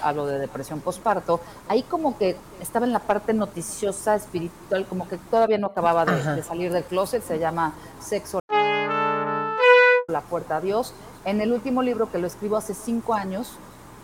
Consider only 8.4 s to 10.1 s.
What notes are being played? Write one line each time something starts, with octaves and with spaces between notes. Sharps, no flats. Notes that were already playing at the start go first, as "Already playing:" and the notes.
D3 G#3 D4 G#4
A4
A4
B4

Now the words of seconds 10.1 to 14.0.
la puerta a Dios. En el último libro que lo escribo hace 5 años,